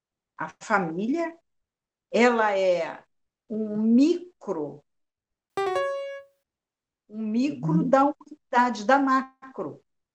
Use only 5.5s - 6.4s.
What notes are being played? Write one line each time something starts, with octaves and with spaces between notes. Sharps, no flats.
G4
F#4
C#5